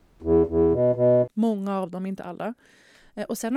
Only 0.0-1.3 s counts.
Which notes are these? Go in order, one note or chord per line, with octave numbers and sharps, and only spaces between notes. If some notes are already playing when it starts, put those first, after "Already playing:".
E2
E2
B2
B2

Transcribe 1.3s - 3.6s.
Många av dem, inte alla. Eh, och sen